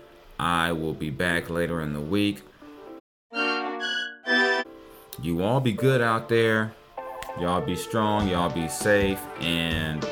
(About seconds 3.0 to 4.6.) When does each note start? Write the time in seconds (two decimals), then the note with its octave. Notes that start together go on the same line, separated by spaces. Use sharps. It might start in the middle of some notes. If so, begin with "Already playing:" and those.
3.34 A#3 D4 F#4 F6 G6
3.81 F#6 G#6
4.27 B3 E4 G4 G6 A6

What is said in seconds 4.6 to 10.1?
You all be good out there. Y'all be strong. Y'all be safe. And